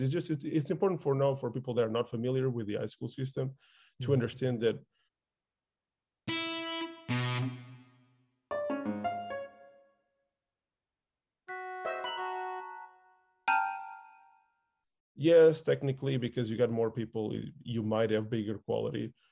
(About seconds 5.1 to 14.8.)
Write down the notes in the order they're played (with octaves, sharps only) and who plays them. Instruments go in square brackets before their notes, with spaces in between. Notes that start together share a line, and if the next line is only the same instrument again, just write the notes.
[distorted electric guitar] E4
B2
[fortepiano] D5
C#4
G#2
F5
C#5
[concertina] F#4 [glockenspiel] F#6 B6
[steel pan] C5 D#5 E5
[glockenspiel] A#5 F#6 [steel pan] B5
[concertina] F#4 [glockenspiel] A5 C#6
[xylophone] G5 A5 A#5 F6 G6 D#7